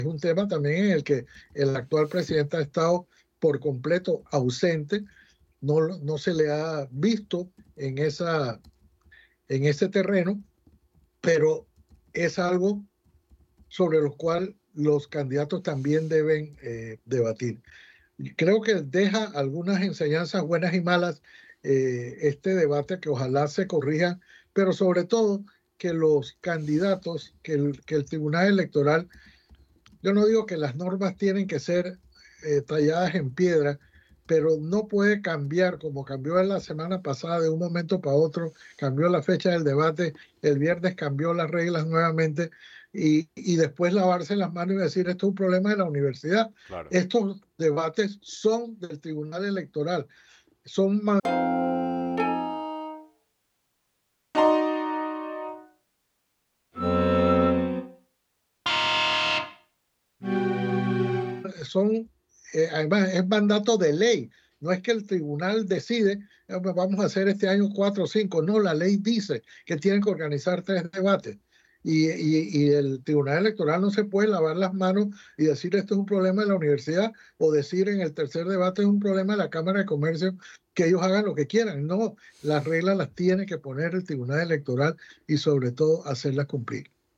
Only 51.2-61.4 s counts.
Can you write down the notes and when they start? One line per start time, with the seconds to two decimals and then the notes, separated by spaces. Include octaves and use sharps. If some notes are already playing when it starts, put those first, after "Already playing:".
51.25 F2 C4 D#4 B4 C5 F5
52.17 D#4 A4 G#5
54.35 D#4 F#4 D5 D#5 A#5 C6
56.77 F2 F#3 B3 C4 E6
58.66 D#4 F4
60.20 B2 G3 F#4 G5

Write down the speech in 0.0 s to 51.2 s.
Es un tema también en el que el actual presidente ha estado por completo ausente. No, no se le ha visto en esa en ese terreno, pero es algo sobre lo cual los candidatos también deben eh, debatir. Creo que deja algunas enseñanzas buenas y malas eh, este debate que ojalá se corrija, pero sobre todo que los candidatos, que el, que el Tribunal Electoral, yo no digo que las normas tienen que ser eh, talladas en piedra, pero no puede cambiar como cambió en la semana pasada de un momento para otro, cambió la fecha del debate, el viernes cambió las reglas nuevamente y, y después lavarse las manos y decir esto es un problema de la universidad. Estos debates son del Tribunal Electoral, son,